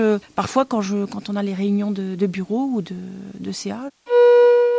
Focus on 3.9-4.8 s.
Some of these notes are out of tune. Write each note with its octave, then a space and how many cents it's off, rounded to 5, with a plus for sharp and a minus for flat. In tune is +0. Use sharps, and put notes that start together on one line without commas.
B4 -40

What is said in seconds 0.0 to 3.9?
euh, parfois, quand je, quand on a les réunions de, de bureau ou de, de CA,